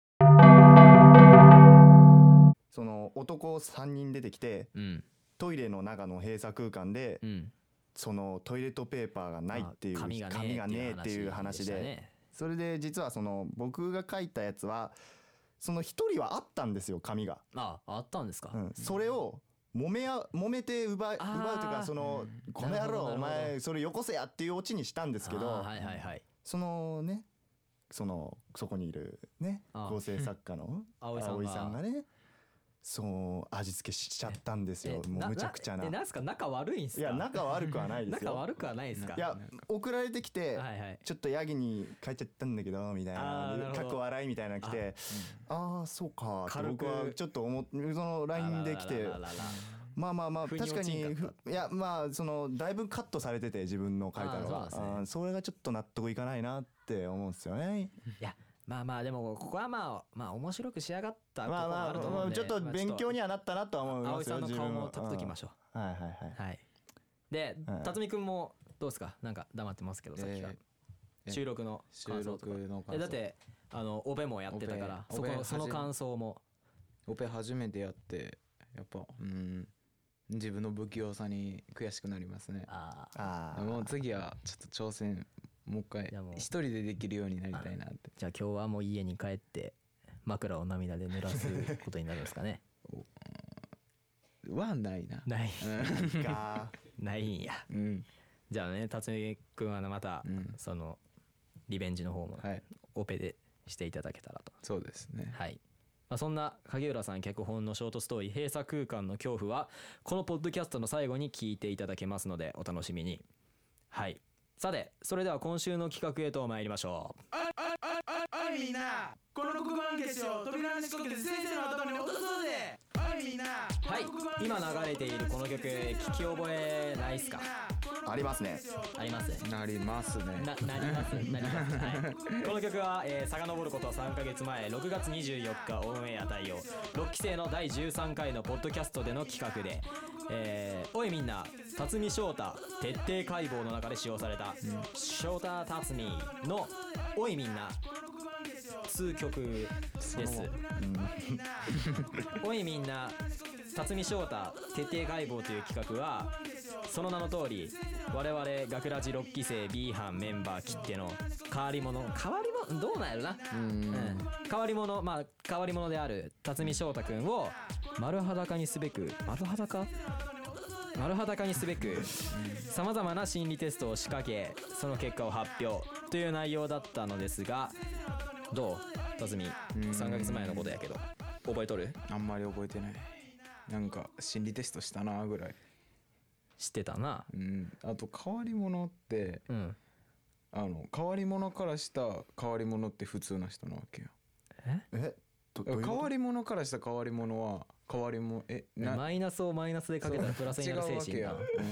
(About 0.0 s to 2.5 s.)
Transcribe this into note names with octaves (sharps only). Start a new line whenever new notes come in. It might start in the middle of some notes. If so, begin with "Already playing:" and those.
D3
F#3 B3
D3
F#3 B3
D3
F#3 B3
D3
F#3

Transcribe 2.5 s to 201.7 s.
その男3人出てきてうん トイレの中の閉鎖空間でうん。そのトイレットペーパーがないっていうまあ紙がねえっていう話でね。それで実はその僕が書いたやつはその一人はあったんですよ紙が。ああったんですか、うん、それを揉めや揉めて奪うというかその「この野郎お前それよこせや」っていうオチにしたんですけどはいはいはい。そのねそのそこにいるね構成作家の 葵さんがねそう味付けしちゃったんですよ。えもうむちゃくちゃな。えなんすか？仲悪いんすか？いや仲悪くはないですよ。仲悪くはないですか？いや送られてきて、はいはい。ちょっとヤギに変えちゃったんだけどみたいなかっこ笑いみたいなの来て ああそうか僕はちょっと思っその LINE で来て まあまあまあ確かにふいやまあそのだいぶカットされてて自分の書いたのはそね。それがちょっと納得いかないなって思うんですよね。いやまあまあでもここはまあまあ面白く仕上がったところもまあまああると思うんでちょっと勉強にはなったなとは思いますよ葵さんの顔も撮っときましょう。ん。はいはい。はい。はい。ではい辰巳くんもどうですか？なんか黙ってますけどさっきからえー収録の感想とか。収録の感想。えだってあのオペもやってたからそオペオペこその感想も。オペ初めてやってやっぱうん自分の不器用さに悔しくなりますね。ああもう次はちょっと挑戦もう一回いやもう。一人でできるようになりたいなって。じゃあ今日はもう家に帰って枕を涙で濡らすことになるんですかね。はないな。ない。か。ないんや。うん。じゃあね辰巳くんはまたうん。そのリベンジの方もはい。オペでしていただけたらと。そうですね。はい、まあ、そんな影浦さん脚本のショートストーリー「閉鎖空間の恐怖」はこのポッドキャストの最後に聞いていただけますのでお楽しみに。はいさてそれでは今週の企画へと参りましょう。あいみんなこの黒板消しを扉の仕掛けて先生の頭に落とそうぜあいみんなはい今流れているこの曲聞き覚えないっすかありますね。ありますなりますね。ななりますなります、はい、 この曲は、えー、遡ること3ヶ月前6月24日オンエア対応。6期生の第13回のポッドキャストでの企画で「えーおいみんな辰巳翔太徹底解剖」の中で使用された「翔太辰巳」の「おいみんな」2曲 です。おいみんな辰巳翔太徹底解剖という企画はその名の通り 我々学ラジ6期生 B 班メンバー切っての 変わり者変わり者どうなんやろな。うん。変わり者まあ変わり者である辰巳翔太くんを丸裸にすべく丸裸？丸裸にすべくさまざまな心理テストを仕掛けその結果を発表という内容だったのですがどう？辰巳3ヶ月前のことやけど 覚えとる？あんまり覚えてない。なんか心理テストしたなぐらい知ってたな。うん。あと変わり者ってうん。あの変わり者からした変わり者って普通な人なわけよ。え？どどういうこと？変わり者からした変わり者は変わり者えマイナスをマイナスでかけたらプラスになる精神違うん、